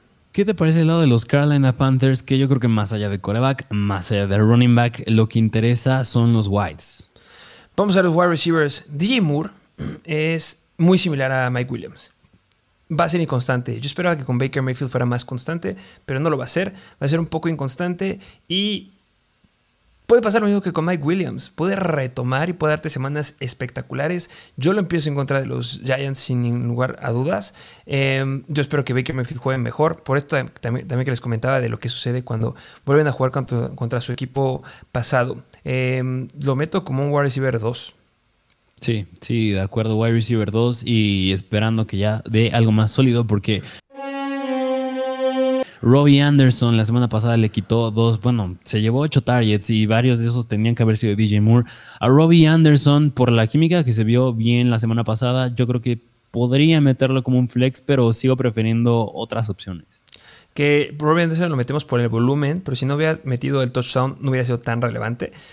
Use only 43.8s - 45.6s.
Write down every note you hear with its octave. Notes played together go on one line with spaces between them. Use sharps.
C#4
C4
C4